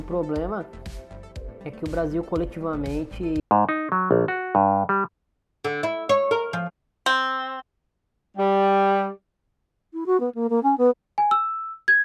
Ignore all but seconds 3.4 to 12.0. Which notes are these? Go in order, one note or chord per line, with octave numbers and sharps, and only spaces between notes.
G#2
D#4
F#3
A#1
F#4
G2
G3
D3
E4
C#5
A#4
F3
C4
G3
E4
F#4
B3
A#3
A#3
C#4
B3
G#5
E6
G#6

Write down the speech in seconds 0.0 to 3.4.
problema é que o Brasil coletivamente